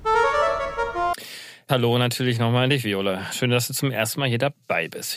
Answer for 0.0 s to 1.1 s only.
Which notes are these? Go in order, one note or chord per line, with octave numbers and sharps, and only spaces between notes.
A4
A#4
C#5
D5
E5
C#5
A#4
F4